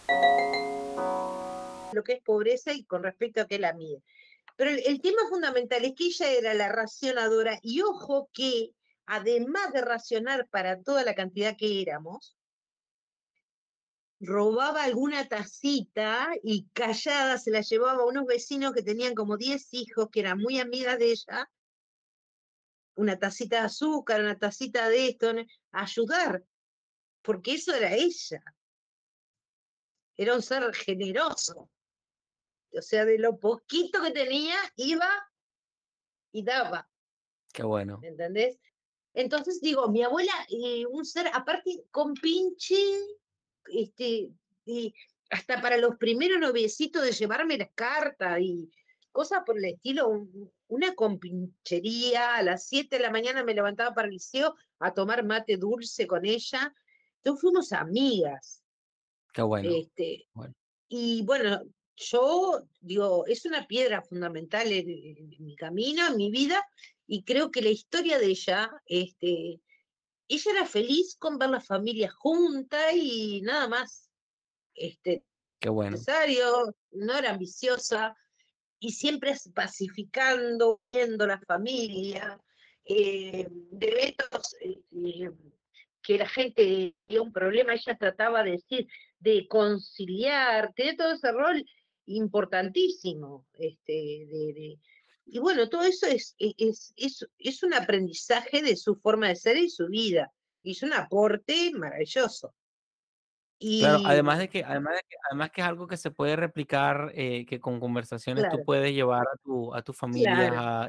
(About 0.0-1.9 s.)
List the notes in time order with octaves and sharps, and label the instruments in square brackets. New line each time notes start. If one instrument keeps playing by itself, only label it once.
[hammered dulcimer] C#3 F#3 B3 [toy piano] F5
[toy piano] F5
F#5
F#5
[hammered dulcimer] F#3 B3 E4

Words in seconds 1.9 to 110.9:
lo que es pobreza y con respecto a qué la mide? Pero el, tema fundamental es que ella era la racionadora y ojo que además de racionar para toda la cantidad que éramos, robaba alguna tacita y callada se la llevaba a unos vecinos que tenían como 10 hijos, que eran muy amigas de ella, una tacita de azúcar, una tacita de esto, a ayudar, porque eso era ella. Era un ser generoso o sea, de lo poquito que tenía, iba y daba. Qué bueno. ¿Entendés? Entonces digo, mi abuela, eh, un ser, aparte con pinche, este, hasta para los primeros noviecitos de llevarme las cartas y cosas por el estilo, una compinchería, a las 7 de la mañana me levantaba para el liceo a tomar mate dulce con ella. Entonces fuimos amigas. Qué bueno. Este, bueno. Y bueno, yo digo, es una piedra fundamental en, mi camino, en mi vida, y creo que la historia de ella, este, ella era feliz con ver la familia junta y nada más. Este, Qué bueno. Necesario, no era ambiciosa y siempre pacificando, viendo la familia, eh, de Betos, eh, que la gente tenía un problema, ella trataba de decir, de conciliar, tenía todo ese rol importantísimo, este, de, y bueno, todo eso es, es, es, es, un aprendizaje de su forma de ser y su vida, y es un aporte maravilloso. Y... Claro, además de que, además de que, además que es algo que se puede replicar, eh, que con conversaciones tú puedes llevar a tu, a tu familia